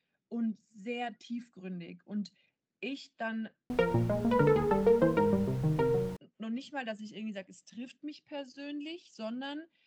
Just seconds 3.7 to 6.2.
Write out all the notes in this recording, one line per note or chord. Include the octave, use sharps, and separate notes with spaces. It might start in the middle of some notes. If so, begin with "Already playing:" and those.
Already playing: B3
F3 A#4
A#2
G#3
A#3
B4
D3 A#4
A4
D#2 G#4
G3 A4
A#3 A#4
E3 C5
G#2 A#4
G3
C3
D#3
C3 A#4
F#3